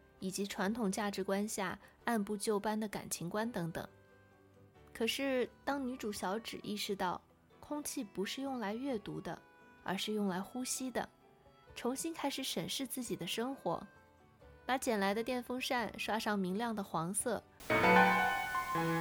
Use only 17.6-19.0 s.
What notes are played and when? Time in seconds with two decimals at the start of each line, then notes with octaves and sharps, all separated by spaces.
17.70 B1 F#2 A2 D#5 C#7
17.83 F#3 B4 F5 A5 C#7
17.96 G5 G#5 C6 F#6 A6
18.19 F#5
18.55 C6
18.75 E3 G#5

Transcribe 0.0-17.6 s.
以及传统价值观下按部就班的感情观等等。可是当女主小指意识到空气不是用来阅读的，而是用来呼吸的。重新开始审视自己的生活，把捡来的电风扇刷上明亮的黄色，